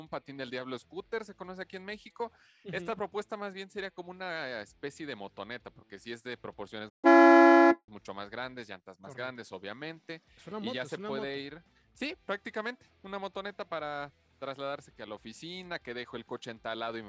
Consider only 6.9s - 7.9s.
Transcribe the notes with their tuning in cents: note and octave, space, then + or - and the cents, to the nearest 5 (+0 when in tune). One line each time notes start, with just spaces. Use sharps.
C#4 +0 E4 +45